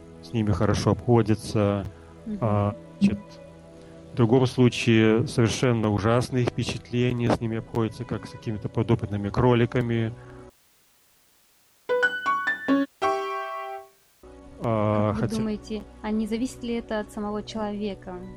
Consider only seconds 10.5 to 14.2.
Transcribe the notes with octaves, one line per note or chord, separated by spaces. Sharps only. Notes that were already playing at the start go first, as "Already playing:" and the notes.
B4
F#6
C#6
A6
C#4
G4 E5 G5 C#6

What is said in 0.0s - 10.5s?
с ними хорошо обходятся. А, значит, в другом случае совершенно ужасные впечатления, с ними обходятся как с какими-то подопытными кроликами.